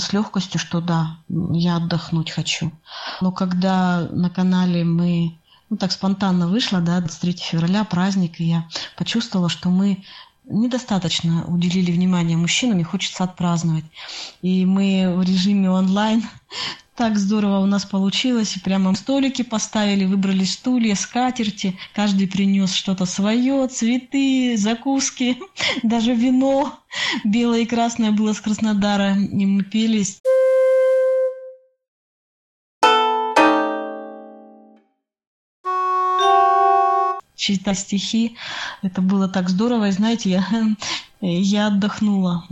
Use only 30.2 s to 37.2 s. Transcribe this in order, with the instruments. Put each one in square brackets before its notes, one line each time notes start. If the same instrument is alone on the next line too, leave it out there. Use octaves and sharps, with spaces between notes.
[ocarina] C5
[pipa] B3 A4
A3 C#4 D#4 G4
[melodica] F#4
[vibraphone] G4 F5 G5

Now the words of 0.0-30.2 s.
с легкостью, что да, я отдохнуть хочу. Но когда на канале мы, ну так спонтанно вышло, да, 23 февраля, праздник, и я почувствовала, что мы недостаточно уделили внимания мужчинам, и хочется отпраздновать. И мы в режиме онлайн так здорово у нас получилось. И прямо столики поставили, выбрали стулья, скатерти. Каждый принес что-то свое, цветы, закуски, даже вино белое и красное было с Краснодара. И мы пели,